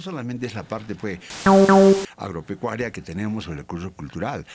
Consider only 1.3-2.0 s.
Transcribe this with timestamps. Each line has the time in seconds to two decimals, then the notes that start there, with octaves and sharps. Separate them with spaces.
1.46 G3
1.69 G3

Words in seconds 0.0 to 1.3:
solamente es la parte pues,